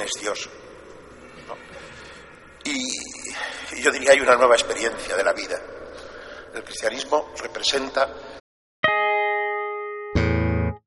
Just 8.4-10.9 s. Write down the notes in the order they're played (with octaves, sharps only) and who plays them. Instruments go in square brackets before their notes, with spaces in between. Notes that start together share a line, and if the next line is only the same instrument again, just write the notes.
[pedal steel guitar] G#4 D#5
[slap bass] E2 A2